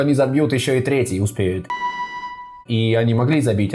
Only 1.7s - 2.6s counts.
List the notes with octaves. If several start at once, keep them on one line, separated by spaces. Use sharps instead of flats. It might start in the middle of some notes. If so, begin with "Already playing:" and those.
Already playing: B5